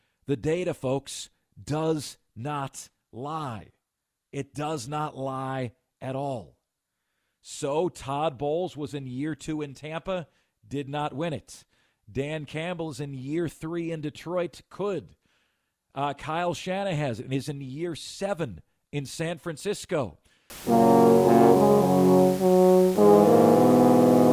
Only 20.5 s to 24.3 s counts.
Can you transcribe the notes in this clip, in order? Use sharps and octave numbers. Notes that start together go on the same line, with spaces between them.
F#2 A#2 C#3 F#3 A#3
A#2 A#3
G#3
F#3
F#3
G#2 E3 G#3
A#2 A#3
B2 B3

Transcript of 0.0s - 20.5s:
The data, folks, does not lie. It does not lie at all. So Todd Bowles was in year two in Tampa, did not win it. Dan Campbell is in year three in Detroit, could. Uh, Kyle Shanahan is in year seven in San Francisco.